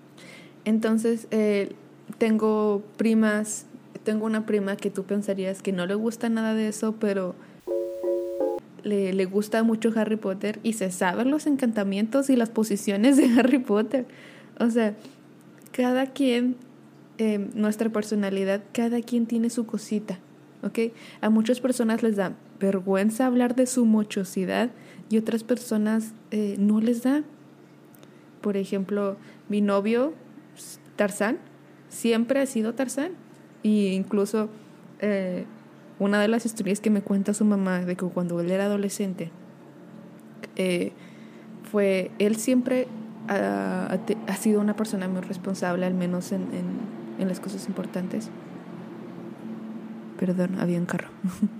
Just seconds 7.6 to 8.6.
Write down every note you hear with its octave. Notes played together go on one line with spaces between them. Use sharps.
F4 A4 C#5
F4 A4 C#5
D4 F4 A4 C5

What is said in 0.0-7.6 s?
Entonces, eh, tengo primas, tengo una prima que tú pensarías que no le gusta nada de eso, pero